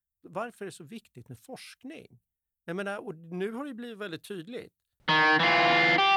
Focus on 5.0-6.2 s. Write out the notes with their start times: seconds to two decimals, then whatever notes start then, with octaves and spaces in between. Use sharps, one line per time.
5.09 D#3
5.40 E3 F4
5.98 G4